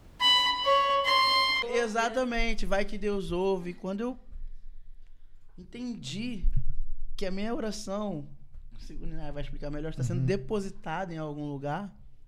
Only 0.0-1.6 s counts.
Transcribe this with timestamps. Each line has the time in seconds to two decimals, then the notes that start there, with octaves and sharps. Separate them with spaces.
0.21 B5
0.65 C#5
1.05 C6